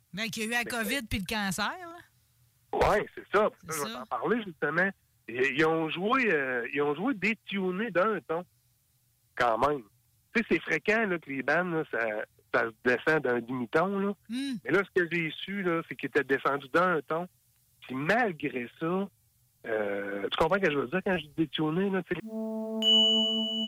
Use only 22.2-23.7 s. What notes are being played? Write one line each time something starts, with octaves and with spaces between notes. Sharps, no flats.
A3
F#7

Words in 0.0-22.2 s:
Mais qu'il y a eu la COVID puis le cancer, là. Ouais, c'est ça. Je vais t'en parler justement. Ils, ont joué, euh, ils ont joué détuné d'un ton, quand même. Tu sais, c'est fréquent là, que les bandes, là, ça, ça se descend d'un demi-ton. Là. Hmm. Mais là, ce que j'ai su, là, c'est qu'ils étaient descendus d'un ton. Puis malgré ça, euh, tu comprends ce que je veux dire quand je dis détuné, là, tu sais,